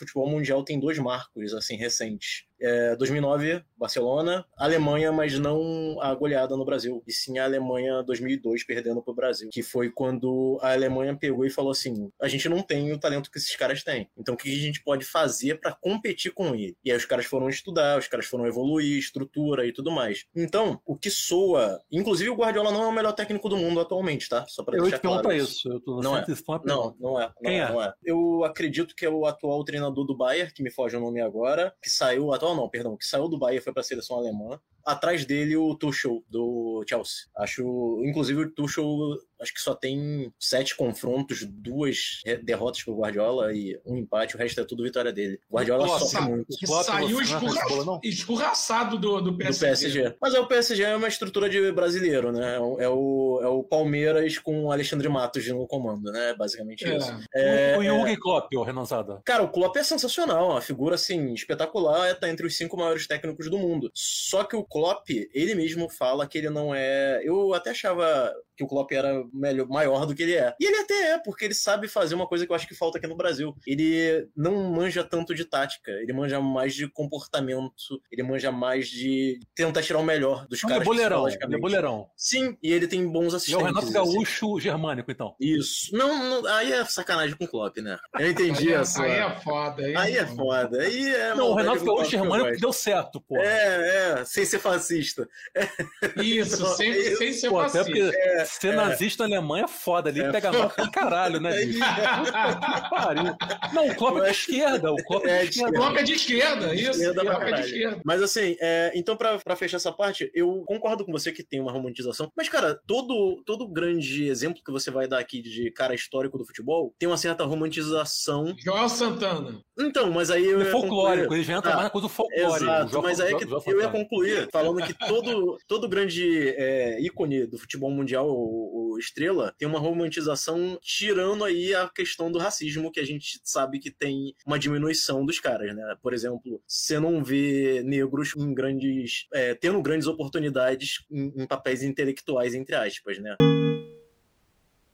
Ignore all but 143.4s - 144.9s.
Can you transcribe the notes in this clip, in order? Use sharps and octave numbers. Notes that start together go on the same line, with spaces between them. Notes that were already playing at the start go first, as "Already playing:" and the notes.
Already playing: D#3 A#3 C#4 A#4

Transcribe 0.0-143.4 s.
futebol mundial tem dois marcos, assim, recentes é, 2009, Barcelona, Alemanha, mas não a goleada no Brasil, e sim a Alemanha 2002 perdendo pro Brasil, que foi quando a Alemanha pegou e falou assim: a gente não tem o talento que esses caras têm, então o que a gente pode fazer para competir com ele? E aí os caras foram estudar, os caras foram evoluir, estrutura e tudo mais. Então, o que soa, inclusive o Guardiola não é o melhor técnico do mundo atualmente, tá? Só para deixar claro. isso. Eu tô não, é. não, não é. Não Quem é, é? Não é. Eu acredito que é o atual treinador do Bayern, que me foge o nome agora, que saiu atual não, perdão, que saiu do Bahia foi para a seleção alemã. Atrás dele o Tuchel do Chelsea. Acho, inclusive o Tuchel acho que só tem sete confrontos, duas derrotas pro Guardiola e um empate, o resto é tudo vitória dele. O Guardiola Nossa, sofre muito. Saiu escurra... escurraçado do, do PSG. do, PSG. Mas é, o PSG é uma estrutura de brasileiro, né? É o, é o Palmeiras com o Alexandre Matos no comando, né? Basicamente é. isso. É, o Jürgen é... Klopp, o Renanzada. Cara, o Klopp é sensacional, uma figura assim, espetacular, é tá entre os cinco maiores técnicos do mundo. Só que o Klopp, ele mesmo fala que ele não é. Eu até achava que o Klopp era melhor, maior do que ele é. E ele até é, porque ele sabe fazer uma coisa que eu acho que falta aqui no Brasil. Ele não manja tanto de tática, ele manja mais de comportamento, ele manja mais de tentar tirar o melhor dos não, caras. É boleirão, é boleirão. Sim, e ele tem bons assistentes. É o Renato Gaúcho assim. germânico, então. Isso. Não, não, aí é sacanagem com o Klopp, né? Eu entendi aí, essa. Aí é foda. Aí, aí é foda. Aí é não, o Renato Gaúcho germânico deu certo, pô. É, é, sem ser fascista. Isso, sem, sem ser pô, fascista. Até porque é, ser é. nazista na Alemanha é foda ali, é pega mal pra caralho, né, bicho? Não, o Klopp é de esquerda. O Klopp é, de esquerda. O é de esquerda, isso. Esquerda é de esquerda. Mas assim, é, então pra, pra fechar essa parte, eu concordo com você que tem uma romantização. Mas, cara, todo, todo grande exemplo que você vai dar aqui de cara histórico do futebol tem uma certa romantização. Joel Santana. Então, mas aí eu. É folclórico, ele já entra ah, mais na coisa folclórica. Exato, mas aí é que eu ia concluir falando que todo, todo grande é, ícone do futebol mundial, o, o Estrela, tem uma romantização tirando aí a questão do racismo, que a gente sabe que tem uma diminuição dos caras, né? Por exemplo, você não vê negros em grandes. É, tendo grandes oportunidades em, em, papéis intelectuais, entre aspas, né?